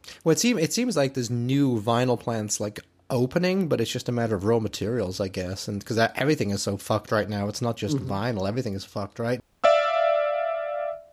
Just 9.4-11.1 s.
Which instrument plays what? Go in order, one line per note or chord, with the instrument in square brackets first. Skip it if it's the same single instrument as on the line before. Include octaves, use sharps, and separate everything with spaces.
[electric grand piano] D5 E5 F5 E6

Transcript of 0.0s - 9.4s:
Well, it seems it seems like there's new vinyl plants like opening, but it's just a matter of raw materials, I guess, and because everything is so fucked right now, it's not just Mm-hmm. vinyl; everything is fucked, right?